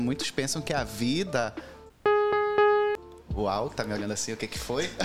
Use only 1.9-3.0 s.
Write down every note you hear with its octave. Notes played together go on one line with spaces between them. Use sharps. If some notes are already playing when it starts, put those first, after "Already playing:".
G#4
G#4
G#4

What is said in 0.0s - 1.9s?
Muitos pensam que a vida